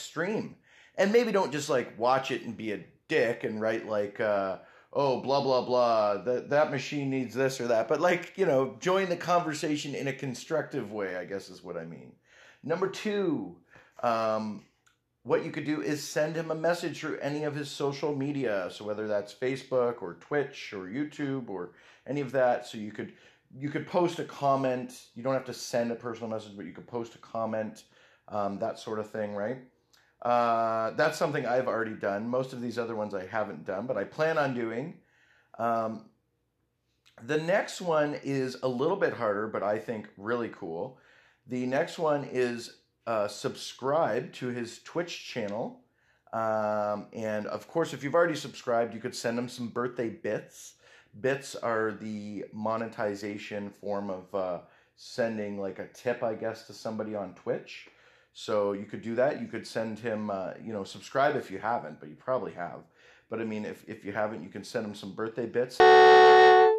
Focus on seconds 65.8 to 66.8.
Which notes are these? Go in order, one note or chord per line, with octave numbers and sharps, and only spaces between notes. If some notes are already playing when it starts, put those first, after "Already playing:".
Already playing: F#4 A4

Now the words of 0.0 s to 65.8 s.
stream. And maybe don't just like watch it and be a dick and write like, uh, oh, blah, blah, blah, that, that machine needs this or that. But like, you know, join the conversation in a constructive way, I guess is what I mean. Number two, um, what you could do is send him a message through any of his social media. So whether that's Facebook or Twitch or YouTube or any of that. So you could you could post a comment. You don't have to send a personal message, but you could post a comment, um, that sort of thing, right? Uh, that's something I've already done. Most of these other ones I haven't done, but I plan on doing. Um, the next one is a little bit harder, but I think really cool. The next one is uh, subscribe to his Twitch channel. Um, and of course, if you've already subscribed, you could send him some birthday bits. Bits are the monetization form of uh, sending like a tip, I guess, to somebody on Twitch. So you could do that. You could send him, uh, you know, subscribe if you haven't, but you probably have. But I mean, if, if you haven't, you can send him some birthday bits